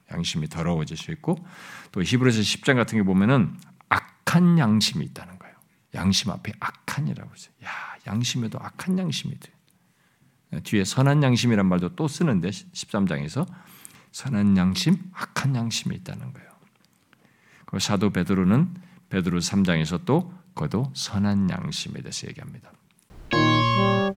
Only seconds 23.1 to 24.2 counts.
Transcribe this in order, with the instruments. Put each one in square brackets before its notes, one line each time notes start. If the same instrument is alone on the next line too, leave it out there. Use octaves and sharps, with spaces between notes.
[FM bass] A#2 [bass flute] D#3 [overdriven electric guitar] C#5 [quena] C6
[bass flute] G3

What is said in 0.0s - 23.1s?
양심이 더러워질 수 있고 또 히브리서 10장 같은 게 보면은 악한 양심이 있다는 거예요. 양심 앞에 악한이라고 했어요. 야, 양심에도 악한 양심이 돼. 뒤에 선한 양심이란 말도 또 쓰는데 13장에서 선한 양심, 악한 양심이 있다는 거예요. 그 사도 베드로는 베드로 3장에서 또 그도 선한 양심에 대해서 얘기합니다.